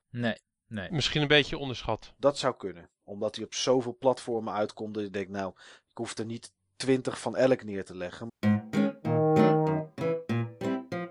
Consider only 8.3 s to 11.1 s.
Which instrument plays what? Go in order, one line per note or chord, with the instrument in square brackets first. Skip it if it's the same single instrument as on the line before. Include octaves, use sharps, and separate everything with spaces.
[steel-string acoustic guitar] G#2
D#3 G#3 C#4
[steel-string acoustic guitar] A#2 [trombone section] D#3
[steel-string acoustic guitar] F#3 A3 D4
F#2
C#3 E3
A#2
G3 C4 E4
F3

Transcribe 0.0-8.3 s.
Nee, nee. Misschien een beetje onderschat. Dat zou kunnen. Omdat hij op zoveel platformen uitkomt dat ik denk, nou, ik hoef er niet twintig van elk neer te leggen.